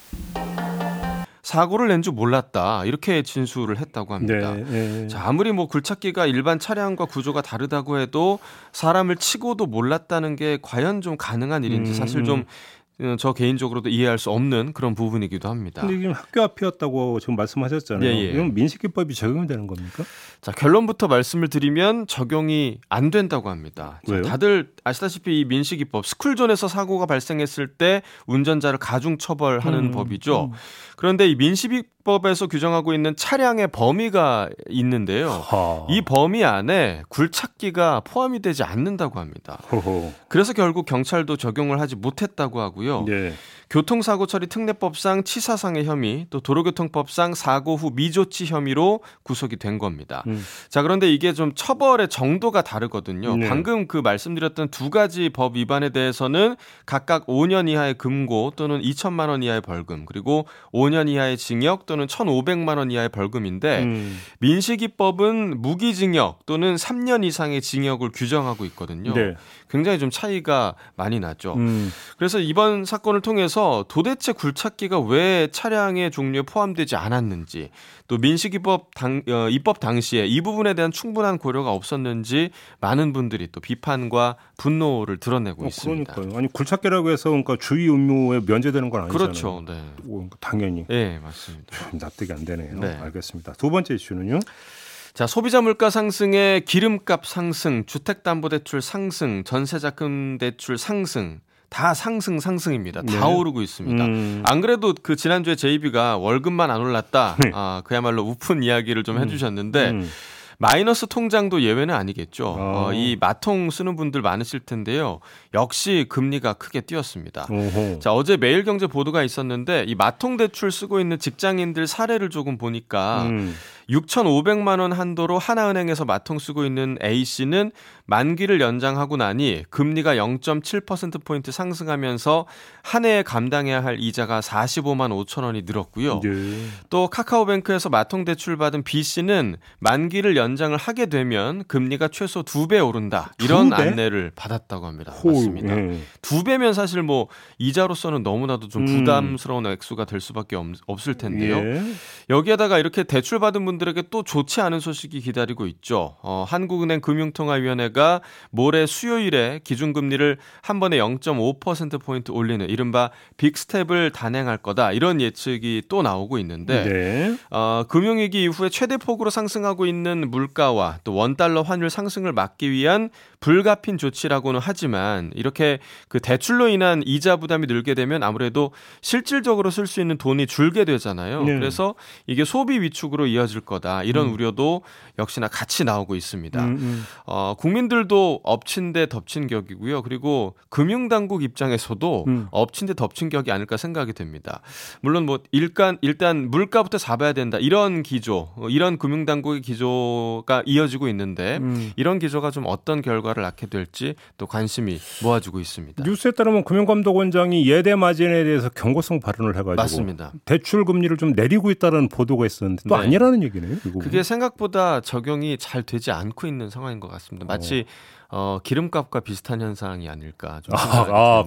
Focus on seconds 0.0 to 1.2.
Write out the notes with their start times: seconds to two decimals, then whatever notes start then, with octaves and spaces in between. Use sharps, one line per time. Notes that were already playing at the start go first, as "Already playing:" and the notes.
0.13 F3
0.35 C4 D#4
0.58 A#3 D4
0.80 A#3 D4
1.02 F3 C4